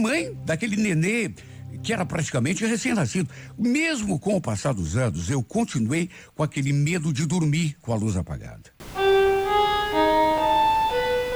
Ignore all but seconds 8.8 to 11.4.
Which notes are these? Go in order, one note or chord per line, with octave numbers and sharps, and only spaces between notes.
G4
G#4
D#4
A5
B4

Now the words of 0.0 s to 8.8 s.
mãe daquele nenê que era praticamente recém-nascido. Mesmo com o passar dos anos, eu continuei com aquele medo de dormir com a luz apagada.